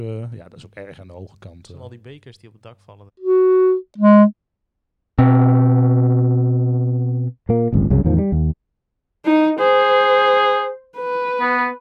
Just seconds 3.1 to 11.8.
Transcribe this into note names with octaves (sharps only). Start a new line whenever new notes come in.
F#4
G#3
B2 C4
A#2 A#3
D1 G#1 C#2 G2
C2 F#2 C#3
E2 A2 D#3 F3
G3
D#2
D#4
G#4 C5
B4
B3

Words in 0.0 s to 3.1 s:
eh, ja, dat is ook erg aan de hoge kant. Eh. al die bekers die op het dak vallen.